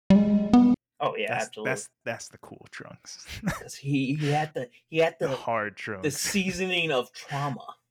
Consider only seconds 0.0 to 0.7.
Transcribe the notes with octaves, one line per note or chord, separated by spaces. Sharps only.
G3
G#3
B3